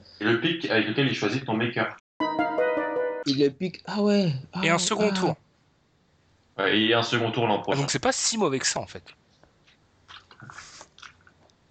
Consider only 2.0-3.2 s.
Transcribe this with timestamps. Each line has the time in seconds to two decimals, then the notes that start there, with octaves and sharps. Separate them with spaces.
2.20 D#4 B5
2.39 D#4 F5
2.58 B4 D#5
2.77 D#4 D5
2.96 B4